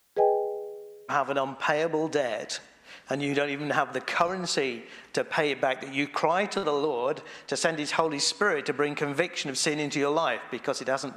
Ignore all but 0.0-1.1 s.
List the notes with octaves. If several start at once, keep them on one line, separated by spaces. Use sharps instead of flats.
G#4 B4 D#5 G5 G#5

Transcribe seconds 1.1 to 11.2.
have an unpayable debt and you don't even have the currency to pay it back, that you cry to the Lord to send His Holy Spirit to bring conviction of sin into your life because it hasn't